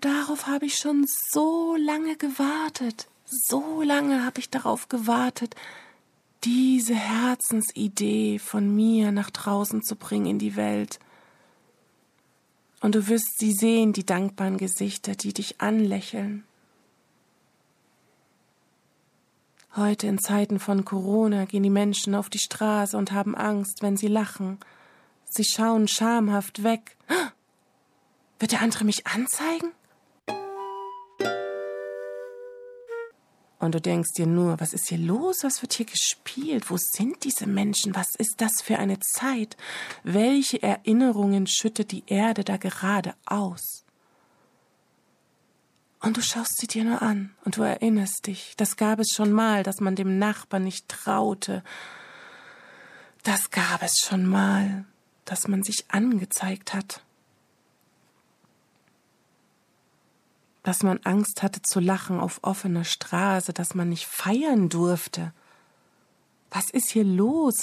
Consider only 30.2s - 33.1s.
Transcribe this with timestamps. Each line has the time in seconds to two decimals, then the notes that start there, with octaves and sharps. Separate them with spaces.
30.29 G4 G#5
30.57 B5
31.20 G4 B4 D5 F5
32.88 A#4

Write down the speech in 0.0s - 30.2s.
darauf habe ich schon so lange gewartet. So lange habe ich darauf gewartet, diese Herzensidee von mir nach draußen zu bringen in die Welt. Und du wirst sie sehen, die dankbaren Gesichter, die dich anlächeln. Heute in Zeiten von Corona gehen die Menschen auf die Straße und haben Angst, wenn sie lachen. Sie schauen schamhaft weg. Wird der andere mich anzeigen?